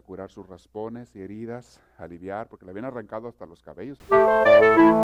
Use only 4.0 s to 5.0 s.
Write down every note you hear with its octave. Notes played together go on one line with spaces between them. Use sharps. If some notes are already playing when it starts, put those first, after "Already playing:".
A3 G4
C5
A2 D5
A4
E3 A3 E4